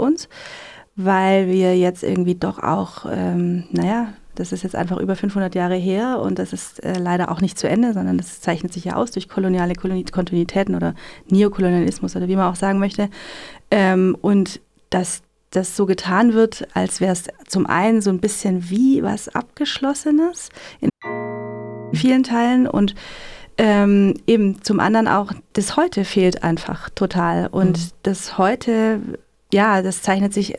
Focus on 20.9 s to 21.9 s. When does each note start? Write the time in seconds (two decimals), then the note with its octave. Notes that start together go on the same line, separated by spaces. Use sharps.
21.02 A#2 G#3 F4 A#5 D6 B6